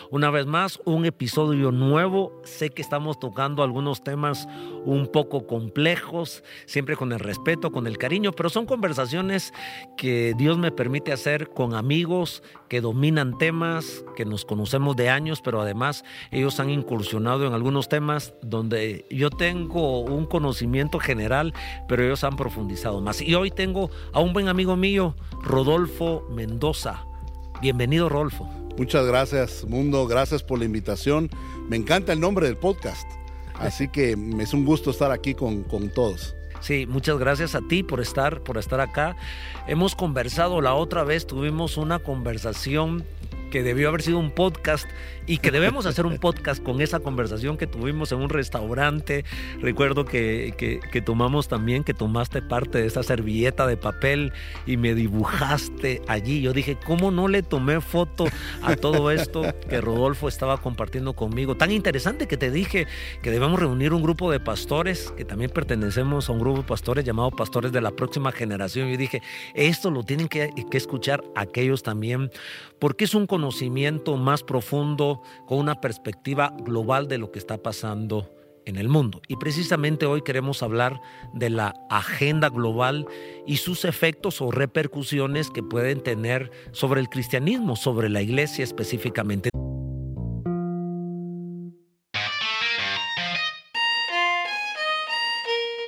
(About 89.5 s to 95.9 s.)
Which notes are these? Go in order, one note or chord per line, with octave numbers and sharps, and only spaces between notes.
C2
A#1
F3
G#2
D5
A3
A#3
G2
A#5
F3
D#5
A#5
F4
G#5
D#5
A#5
A#4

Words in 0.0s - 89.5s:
Una vez más, un episodio nuevo. Sé que estamos tocando algunos temas un poco complejos, siempre con el respeto, con el cariño, pero son conversaciones que Dios me permite hacer con amigos que dominan temas, que nos conocemos de años, pero además ellos han incursionado en algunos temas donde yo tengo un conocimiento general, pero ellos han profundizado más. Y hoy tengo a un buen amigo mío, Rodolfo. Mendoza. Bienvenido, Rolfo. Muchas gracias, Mundo. Gracias por la invitación. Me encanta el nombre del podcast. Así que es un gusto estar aquí con, con todos. Sí, muchas gracias a ti por estar, por estar acá. Hemos conversado la otra vez, tuvimos una conversación que debió haber sido un podcast y que debemos hacer un podcast con esa conversación que tuvimos en un restaurante. Recuerdo que, que, tomamos también, que tomaste parte de esa servilleta de papel y me dibujaste allí. Yo dije, ¿cómo no le tomé foto a todo esto que Rodolfo estaba compartiendo conmigo? Tan interesante que te dije que debemos reunir un grupo de pastores, que también pertenecemos a un grupo de pastores llamado Pastores de la Próxima Generación. Yo dije, esto lo tienen que, que escuchar aquellos también, porque es un conocimiento más profundo, con una perspectiva global de lo que está pasando en el mundo. Y precisamente hoy queremos hablar de la agenda global y sus efectos o repercusiones que pueden tener sobre el cristianismo, sobre la iglesia específicamente.